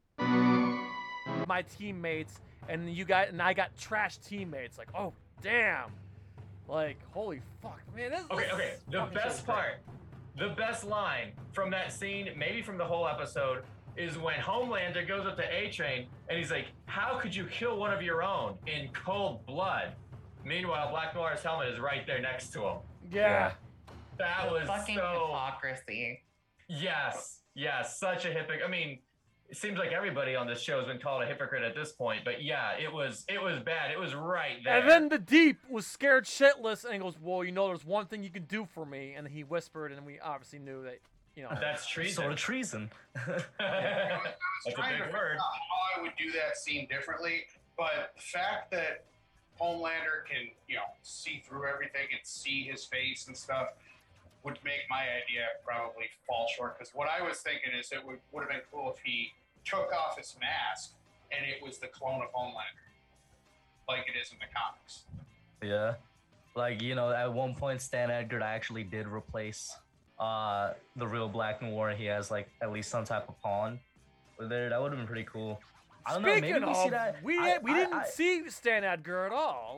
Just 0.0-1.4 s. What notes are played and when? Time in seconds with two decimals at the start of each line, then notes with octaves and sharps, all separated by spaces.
0.18 B2 F#3 B3 D4 B5
0.32 C#6
0.46 D6
0.54 C6
0.59 C#6
0.72 B5
1.26 C3 E3 G#3 C#4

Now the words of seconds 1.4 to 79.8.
my teammates, and you guys, and I got trash teammates. Like, oh damn, like holy fuck, man. This, Okay, this okay. The best part, the best line from that scene, maybe from the whole episode, is when Homelander goes up to A Train and he's like, How could you kill one of your own in cold blood? Meanwhile, Black Noir's helmet is right there next to him. Yeah. That was Fucking so. hypocrisy. Yes, yes, such a hypocrite. I mean, it seems like everybody on this show has been called a hypocrite at this point, but yeah, it was it was bad. It was right there. And then the deep was scared shitless and he goes, Well, you know, there's one thing you can do for me. And he whispered, and we obviously knew that, you know. that's treason. Sort of treason. I That's a big word. how I would do that scene differently, but the fact that Homelander can, you know, see through everything and see his face and stuff would make my idea probably fall short. Because what I was thinking is it would, would have been cool if he took off his mask and it was the clone of Homelander, like it is in the comics. Yeah. Like, you know, at one point Stan Edgar actually did replace uh the real Black Noir. He has like at least some type of pawn with there. That would have been pretty cool. I don't Speaking know, maybe we of, see that. we, I- we I- didn't I- see Stan Edgar at all.